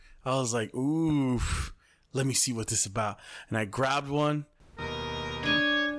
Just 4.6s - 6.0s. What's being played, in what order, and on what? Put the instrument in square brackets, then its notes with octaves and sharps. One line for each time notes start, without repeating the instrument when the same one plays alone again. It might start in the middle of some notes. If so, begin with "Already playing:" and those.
[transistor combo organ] D#2 B2 D#6 [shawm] A#4
[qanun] D4 G#5 [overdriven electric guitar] C#5